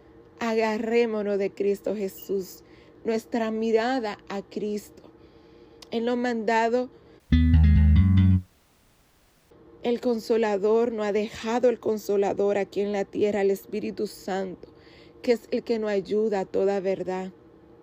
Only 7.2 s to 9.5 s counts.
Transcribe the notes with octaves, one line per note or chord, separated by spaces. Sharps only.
D#2 B3
D#2
G#3
D#2
F#2
F#2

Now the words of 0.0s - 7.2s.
agarrémonos de Cristo Jesús, nuestra mirada a Cristo. Él nos ha mandado